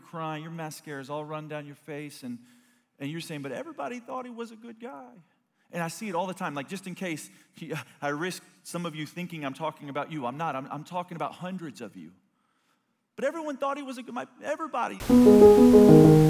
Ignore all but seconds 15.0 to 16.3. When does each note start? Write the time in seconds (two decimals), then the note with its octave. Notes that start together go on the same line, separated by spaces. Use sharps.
15.09 B3
15.26 G#3
15.41 G#4
15.57 B3
15.73 G#3
15.89 D#3
16.04 D#3